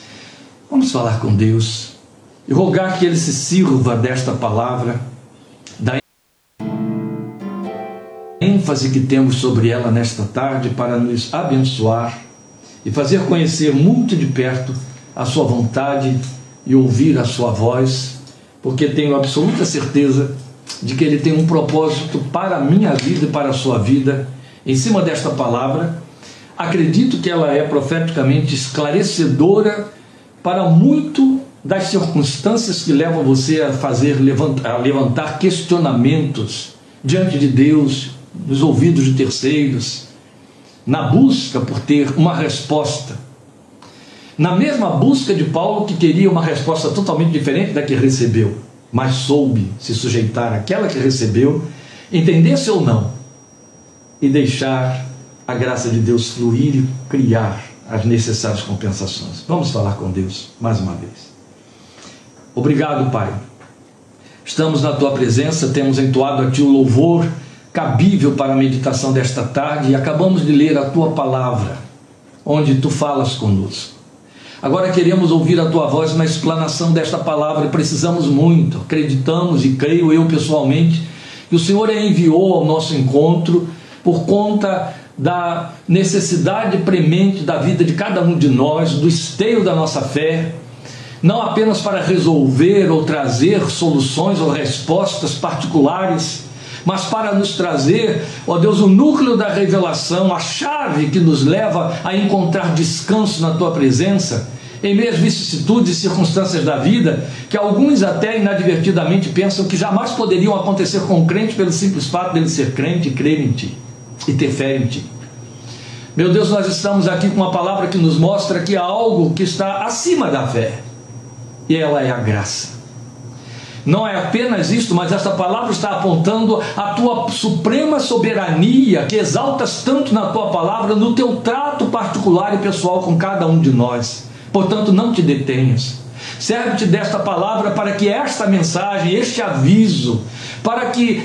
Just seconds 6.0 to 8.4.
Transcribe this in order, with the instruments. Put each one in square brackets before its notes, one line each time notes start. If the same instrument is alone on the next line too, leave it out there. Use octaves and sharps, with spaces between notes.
[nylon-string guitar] B2 D3 F3 G#3 A3 E4
G3 B3 F4 G#4
F#4 A4 C5 E5 F5 G5